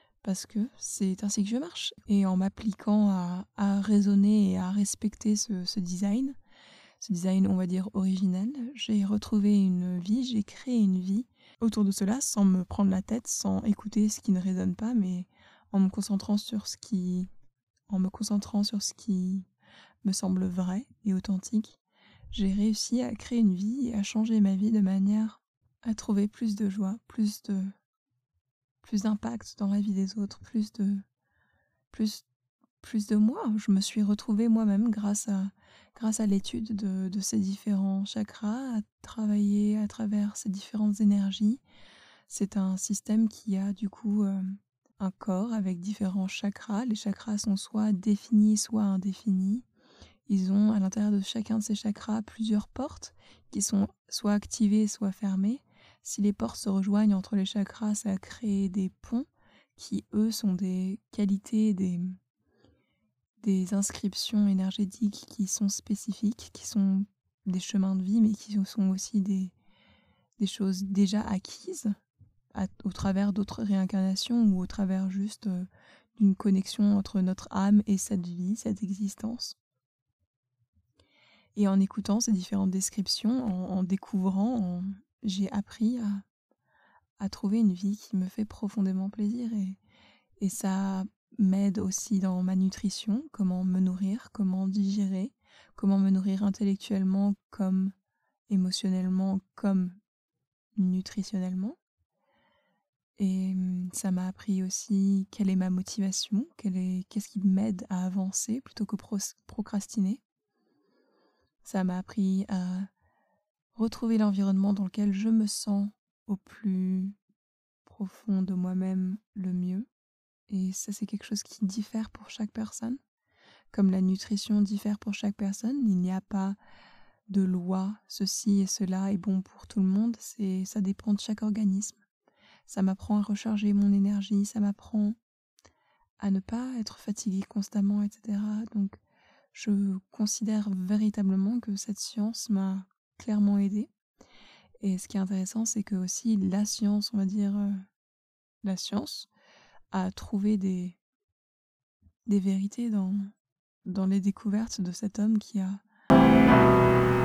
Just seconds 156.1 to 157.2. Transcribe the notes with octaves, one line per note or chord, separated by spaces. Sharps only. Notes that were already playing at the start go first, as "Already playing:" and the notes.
Already playing: D2 C3 E3 G3 C4
C2 B2 B3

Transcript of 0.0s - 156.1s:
parce que c'est ainsi que je marche. Et en m'appliquant à, raisonner et à respecter ce, design, ce design, on va dire, originel, j'ai retrouvé une vie, j'ai créé une vie autour de cela sans me prendre la tête, sans écouter ce qui ne résonne pas, mais en me concentrant sur ce qui, en me concentrant sur ce qui me semble vrai et authentique, j'ai réussi à créer une vie et à changer ma vie de manière à trouver plus de joie, plus de plus d'impact dans la vie des autres, plus de plus plus de moi. Je me suis retrouvée moi-même grâce à grâce à l'étude de, de, ces différents chakras, à travailler à travers ces différentes énergies. C'est un système qui a du coup euh, un corps avec différents chakras. Les chakras sont soit définis, soit indéfinis. Ils ont à l'intérieur de chacun de ces chakras plusieurs portes qui sont soit activées, soit fermées. Si les portes se rejoignent entre les chakras, ça crée des ponts qui, eux, sont des qualités, des, des inscriptions énergétiques qui sont spécifiques, qui sont des chemins de vie, mais qui sont aussi des, des choses déjà acquises au travers d'autres réincarnations ou au travers juste euh, d'une connexion entre notre âme et cette vie, cette existence. Et en écoutant ces différentes descriptions, en, découvrant, j'ai appris à, trouver une vie qui me fait profondément plaisir et, ça m'aide aussi dans ma nutrition, comment me nourrir, comment digérer, comment me nourrir intellectuellement comme émotionnellement comme nutritionnellement. Et mmh, ça m'a appris aussi quelle est ma motivation, qu'est-ce qui m'aide à avancer plutôt que procrastiner. Ça m'a appris à retrouver l'environnement dans lequel je me sens au plus profond de moi-même le mieux. Et ça, c'est quelque chose qui diffère pour chaque personne. Comme la nutrition diffère pour chaque personne, il n'y a pas de loi, ceci et cela est bon pour tout le monde, c'est ça dépend de chaque organisme ça m'apprend à recharger mon énergie, ça m'apprend à ne pas être fatiguée constamment, etc. Donc je considère véritablement que cette science m'a clairement aidée. Et ce qui est intéressant, c'est que aussi la science, on va dire, euh, la science a trouvé des, des vérités dans, dans les découvertes de cet homme qui a